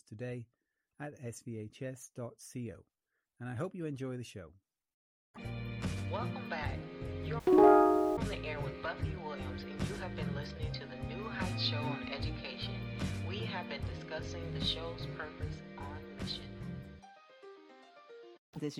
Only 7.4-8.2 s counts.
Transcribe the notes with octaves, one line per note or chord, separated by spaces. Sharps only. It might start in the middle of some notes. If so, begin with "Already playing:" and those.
F#4
D#4
G#4
F5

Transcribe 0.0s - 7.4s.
today at svhs.co. And I hope you enjoy the show. Welcome back. You're